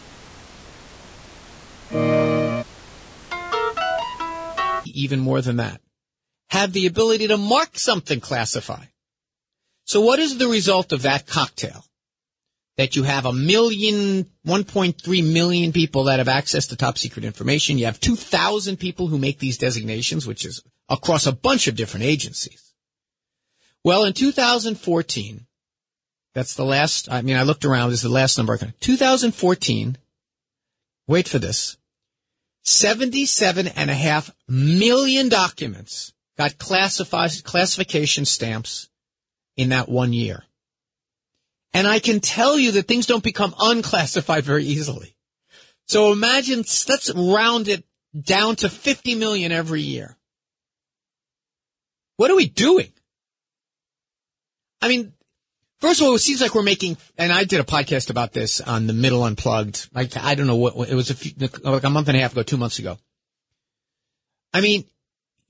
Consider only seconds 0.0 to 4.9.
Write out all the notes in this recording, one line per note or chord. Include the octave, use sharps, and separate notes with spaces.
A#2 D#3 D5 D#5
F4
A4 A#4 F5 D6
E4 F#5
A#5 B5
E4
F#4 G4 E5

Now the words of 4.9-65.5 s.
even more than that, have the ability to mark something classified. So what is the result of that cocktail? That you have a million, 1.3 million people that have access to top secret information. You have 2,000 people who make these designations, which is across a bunch of different agencies. Well, in 2014, that's the last, I mean, I looked around, this is the last number. 2014, wait for this, 77 and a half million documents got classified, classification stamps in that one year. And I can tell you that things don't become unclassified very easily. So imagine, let's round it down to 50 million every year. What are we doing? I mean, first of all, it seems like we're making, and I did a podcast about this on the middle unplugged. Like, I don't know what, it was a few, like a month and a half ago, two months ago. I mean,